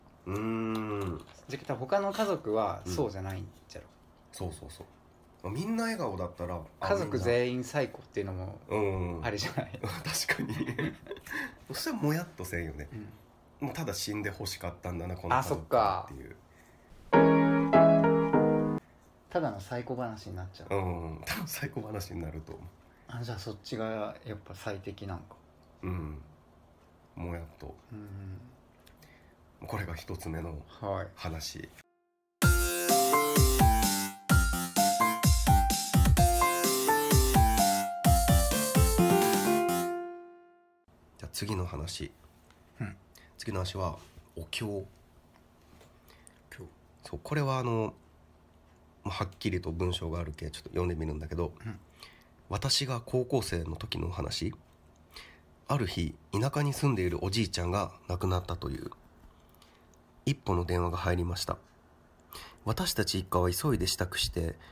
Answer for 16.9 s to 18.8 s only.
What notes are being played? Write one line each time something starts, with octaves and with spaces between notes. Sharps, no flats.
E3 G#3 C#4 A#4 C#5
E3 G#3 C#4 E5 G#5
A#4
D#3 G#3 B3 A#4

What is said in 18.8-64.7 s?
ただの最高話になっちゃう、うん。多分最高話になると思あじゃあそっちがやっぱ最適なんか。ううん。もやっと。うんこれが一つ目のはい。話。じゃあ次の話、うん。次の話はお経。今日そうこれはあのまあはっきりと文章があるけちょっと読んでみるんだけど、うん。私が高校生の時のお話。ある日田舎に住んでいるおじいちゃんが亡くなったという。一本の電話が入りました。私たち一家は急いで支度して